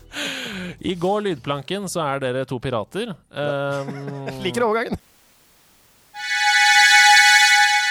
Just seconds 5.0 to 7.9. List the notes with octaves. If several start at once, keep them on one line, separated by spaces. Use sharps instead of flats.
G#5 F#6 A6 B6 C#7